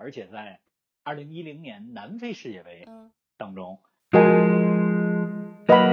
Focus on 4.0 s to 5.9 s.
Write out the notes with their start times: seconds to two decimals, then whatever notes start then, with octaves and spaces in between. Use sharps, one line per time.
4.13 F3 G#3 F#4 A#4 D#5 G#5
5.69 F#3 A#3 B4 D#5 F#5 B5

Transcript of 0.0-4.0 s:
而且在二零一零年南非世界杯嗯当中，